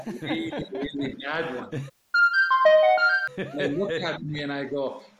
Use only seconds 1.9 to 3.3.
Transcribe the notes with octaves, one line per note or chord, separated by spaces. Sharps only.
F6
G6
C6
D#5
F#5
F6
G6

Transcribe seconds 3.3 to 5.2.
And they look at me and I go,